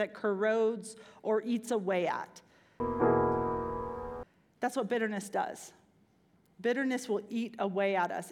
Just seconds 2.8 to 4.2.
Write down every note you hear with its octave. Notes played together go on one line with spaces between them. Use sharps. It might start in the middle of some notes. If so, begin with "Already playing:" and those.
Already playing: E2 B2 A#3 E4
E2 B2 A#3 E4 G#4